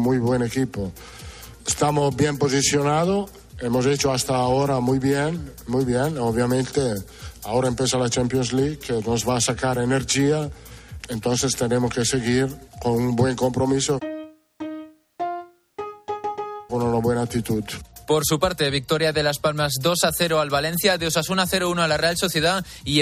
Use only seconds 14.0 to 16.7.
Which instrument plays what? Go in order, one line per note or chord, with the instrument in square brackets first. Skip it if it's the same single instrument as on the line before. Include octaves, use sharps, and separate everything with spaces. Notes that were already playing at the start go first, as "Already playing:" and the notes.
[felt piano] D#4 D#5
D#4 D#5
F4 F5
G#4 G#5
G#4 G#5
G#4 G#5
G#4 G#5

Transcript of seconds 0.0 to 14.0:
muy buen equipo. Estamos bien posicionados hemos hecho hasta ahora muy bien, muy bien. Obviamente, ahora empieza la Champions League, que nos va a sacar energía. Entonces tenemos que seguir con un buen compromiso,